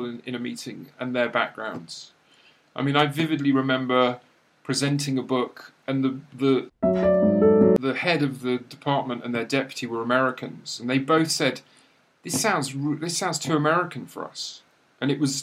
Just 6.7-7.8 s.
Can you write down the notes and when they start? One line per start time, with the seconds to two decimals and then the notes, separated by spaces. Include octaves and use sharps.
6.83 F#3 E5
7.03 D5
7.22 G#2
7.42 A4
7.61 F#3